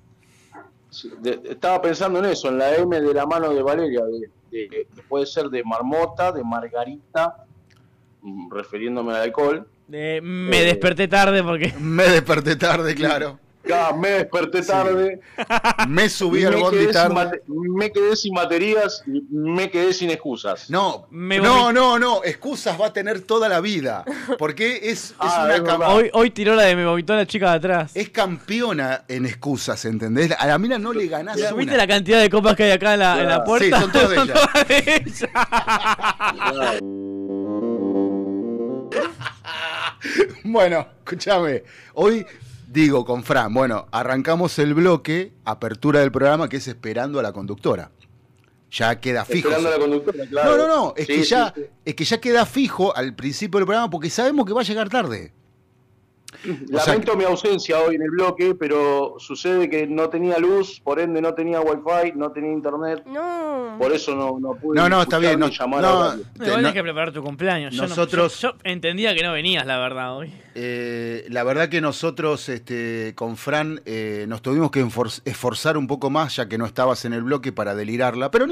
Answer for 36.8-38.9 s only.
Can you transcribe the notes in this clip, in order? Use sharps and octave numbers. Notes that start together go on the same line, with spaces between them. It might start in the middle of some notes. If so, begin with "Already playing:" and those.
Already playing: G2
G2
G#2
A#2
G2
G2
G2
G2
A#2
A#2
C3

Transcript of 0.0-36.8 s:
Sí, de- estaba pensando en eso, en la M de la mano de Valeria, de, de- que puede ser de marmota, de margarita, mm, refiriéndome al alcohol. Eh, me Eh. desperté tarde porque. Me desperté tarde, claro. Ya, me desperté tarde, Me subí al bondi tarde. me quedé sin baterías, y me quedé sin excusas. No, Me no, no, no, excusas va a tener toda la vida. Porque es, es Ah, una es. Hoy, hoy tiró la de me vomitó la chica de atrás. es campeona en excusas, ¿entendés? A la mina no le ganás ¿Viste una. la cantidad de copas que hay acá en la, en la Sí, puerta? son todas de ella.